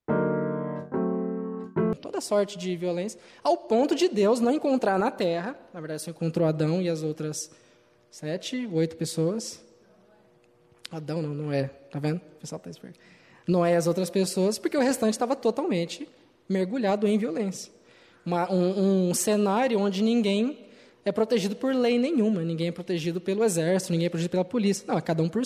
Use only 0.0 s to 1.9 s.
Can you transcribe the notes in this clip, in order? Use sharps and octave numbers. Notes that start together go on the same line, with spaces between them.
D3 F#3 A#3 D#4
F#3 A3 C4
F3 A3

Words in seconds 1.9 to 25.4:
toda sorte de violência. Ao ponto de Deus não encontrar na terra, na verdade, só encontrou Adão e as outras sete, oito pessoas. Adão não, não é. Tá vendo? O pessoal está esperto. Não é as outras pessoas, porque o restante estava totalmente mergulhado em violência. Uma, um, um cenário onde ninguém é protegido por lei nenhuma, ninguém é protegido pelo exército, ninguém é protegido pela polícia. Não, é cada um por